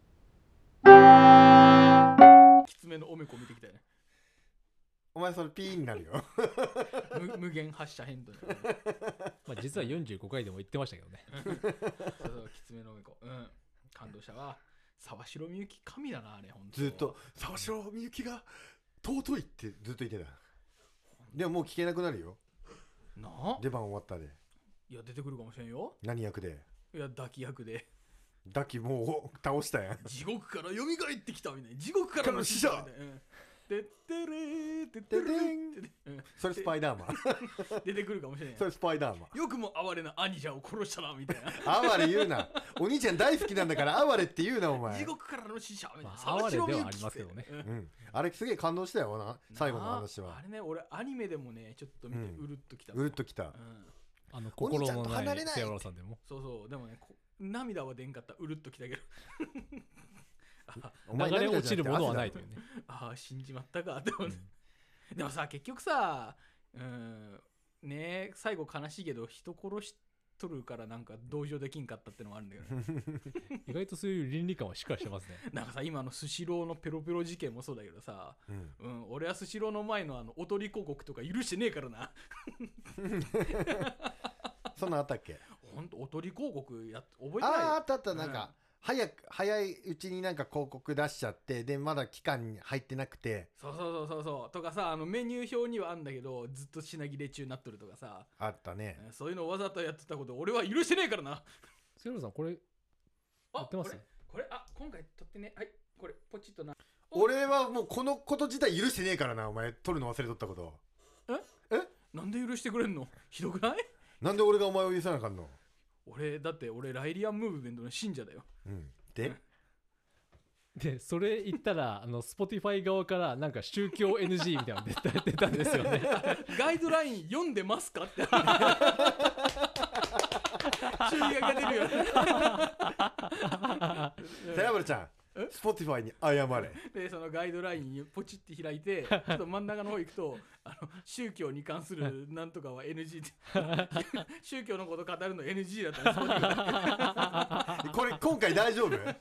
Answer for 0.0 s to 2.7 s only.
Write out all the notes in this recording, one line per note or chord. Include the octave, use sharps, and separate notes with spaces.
A2 E3 C4 G4
C#4 F#5